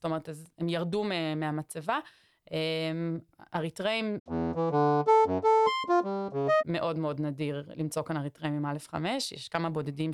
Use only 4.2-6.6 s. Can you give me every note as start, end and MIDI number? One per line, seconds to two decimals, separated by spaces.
4.29 4.51 40
4.55 4.69 52
4.71 5.01 50
5.07 5.24 69
5.26 5.38 42
5.43 5.66 69
5.66 5.83 84
5.89 5.99 65
6.04 6.27 55
6.33 6.47 49
6.48 6.60 75